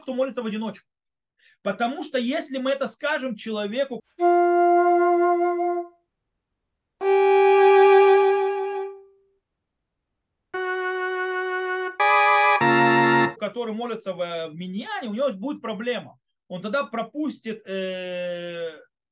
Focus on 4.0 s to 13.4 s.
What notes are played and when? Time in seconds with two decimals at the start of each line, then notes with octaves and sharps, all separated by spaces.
4.19 F4 F5
7.02 G4 G#5
10.54 F#4
12.00 G#4 D5 G#5 B5 D6 D#6
12.61 C#3 A#3 F4 A5 A#5 E6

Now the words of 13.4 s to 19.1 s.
который молится в, в Миньяне, у него будет проблема. Он тогда пропустит э,